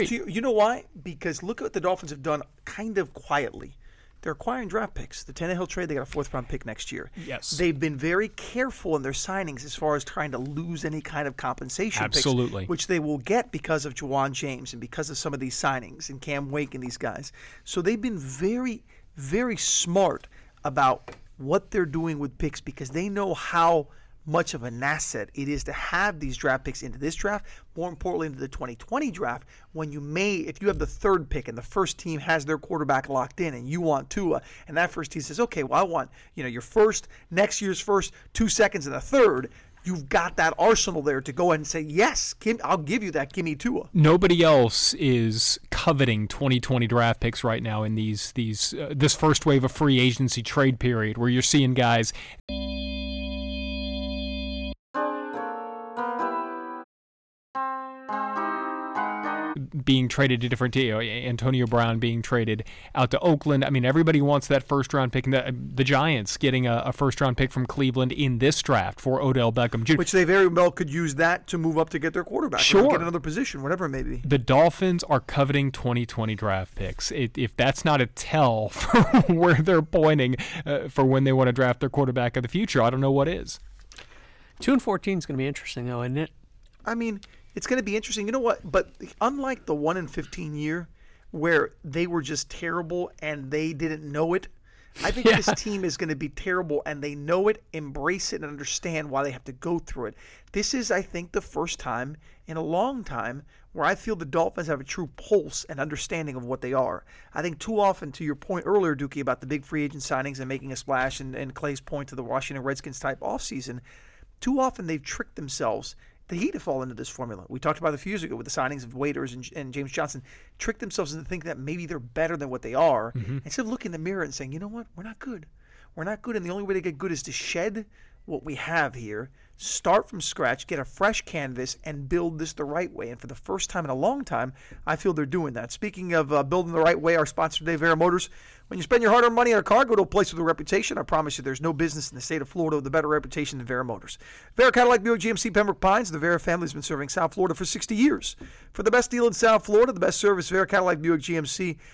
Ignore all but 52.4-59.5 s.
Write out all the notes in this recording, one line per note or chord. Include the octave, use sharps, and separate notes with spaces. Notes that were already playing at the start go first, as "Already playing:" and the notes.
B1 G#3 C4 D5
C4 D4 G#4
A#3 A4 C#5
A#3 B3
E4 G4 B4 E5
C4
G#3 C4
D#4 E4 G4
G#3 B4 F5 F#5
D#3 D4 D#4 D#5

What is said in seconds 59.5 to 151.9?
being traded to different you know, Antonio Brown being traded out to Oakland. I mean, everybody wants that first round pick, and the, the Giants getting a, a first round pick from Cleveland in this draft for Odell Beckham Jr. Which they very well could use that to move up to get their quarterback. or Sure. Get another position, whatever it may be. the Dolphins are coveting 2020 draft picks. It, if that's not a tell for where they're pointing uh, for when they want to draft their quarterback of the future, I don't know what is. Two and fourteen is going to be interesting, though, isn't it? I mean, it's going to be interesting. You know what? But unlike the one and fifteen year, where they were just terrible and they didn't know it, I think this team is going to be terrible and they know it, embrace it, and understand why they have to go through it. This is, I think, the first time in a long time where I feel the Dolphins have a true pulse and understanding of what they are. I think too often, to your point earlier, Dookie, about the big free agent signings and making a splash, and, and Clay's point to the Washington Redskins type offseason, too often they've tricked themselves. The Heat have fallen into this formula. We talked about it a few years ago with the signings of Waiters and, and James Johnson. Tricked themselves into thinking that maybe they're better than what they are. Mm-hmm. Instead of looking in the mirror and saying, you know what, we're not good. We're not good. And the only way to get good is to shed what we have here, start from scratch, get a fresh canvas, and build this the right way. And for the first time in a long time, I feel they're doing that. Speaking of uh, building the right way, our sponsor today, Vera Motors. When you spend your hard-earned money on a car, go to a place with a reputation. I promise you, there's no business in the state of Florida with a better reputation than Vera Motors. Vera Cadillac Buick GMC Pembroke Pines. The Vera family has been serving South Florida for 60 years. For the best deal in South Florida, the best service, Vera Cadillac Buick GMC.